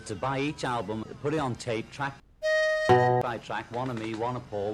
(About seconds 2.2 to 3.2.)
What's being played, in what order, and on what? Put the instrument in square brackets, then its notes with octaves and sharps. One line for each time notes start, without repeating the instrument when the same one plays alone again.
[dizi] D#5
[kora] B2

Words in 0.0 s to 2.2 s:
to buy each album, put it on tape, track